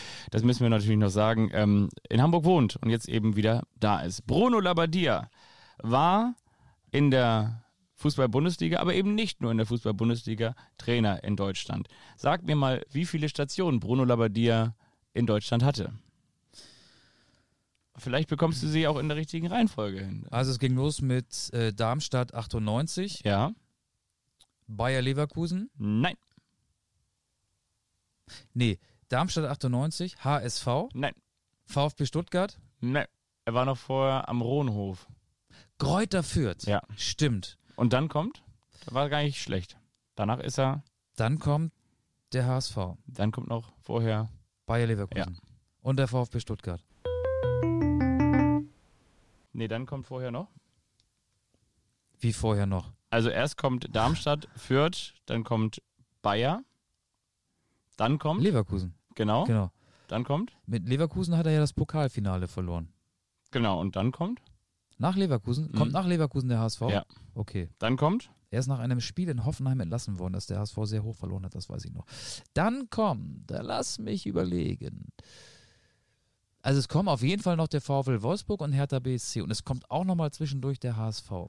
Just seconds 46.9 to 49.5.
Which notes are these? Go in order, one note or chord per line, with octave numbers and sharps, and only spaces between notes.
E2 B4
C5
B2 B4
E4
E2 D4
C4
B2 D4
C4
D4